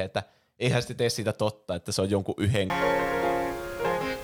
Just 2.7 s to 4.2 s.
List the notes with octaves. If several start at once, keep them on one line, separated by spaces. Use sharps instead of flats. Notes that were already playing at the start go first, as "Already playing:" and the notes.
Already playing: C#3 F3 G#4 C5
A#4 C#5
C5
A#4
F4 G#4
A#4
F3 G#3 G#4 C5
G#3 C4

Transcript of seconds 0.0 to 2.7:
että eihän sitten tee siitä totta, että se on jonkun yhden